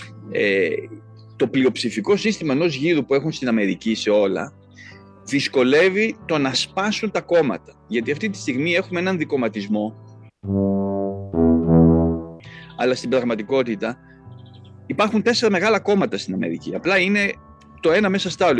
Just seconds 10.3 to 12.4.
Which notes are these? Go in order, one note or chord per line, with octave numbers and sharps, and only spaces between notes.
G2
E2
E2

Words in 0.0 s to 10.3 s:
ε, το πλειοψηφικό σύστημα ενός γύρου που έχουν στην Αμερική σε όλα δυσκολεύει το να σπάσουν τα κόμματα. Γιατί αυτή τη στιγμή έχουμε έναν δικοματισμό,